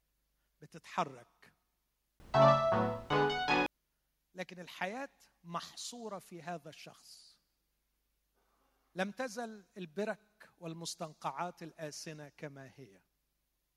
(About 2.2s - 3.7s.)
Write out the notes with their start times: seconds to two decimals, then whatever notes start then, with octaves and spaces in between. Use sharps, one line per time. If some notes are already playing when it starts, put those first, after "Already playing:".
2.34 C#3 F#3 A3 E5
2.42 D5
2.48 E5
2.72 A2 F#3 B3
3.10 D3 G#3 B3 F#5
3.30 F#5
3.48 D3 F#3 B3 G#5